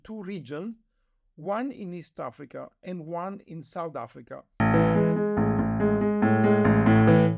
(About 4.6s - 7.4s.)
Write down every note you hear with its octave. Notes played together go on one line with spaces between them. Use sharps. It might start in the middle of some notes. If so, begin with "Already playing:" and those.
Already playing: A1
E3
G#3
G#3
A1
A1
G#3
G#3
A2
G#3
A1
A2
E3